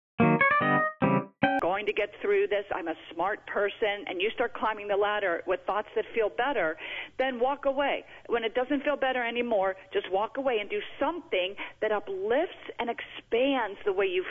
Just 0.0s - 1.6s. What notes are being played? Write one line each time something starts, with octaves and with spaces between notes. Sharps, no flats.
D#3 F#3 A#3
C#5
D5
D3 G3 B3 D#5
C#3 E3 G3 C4
C#4 G5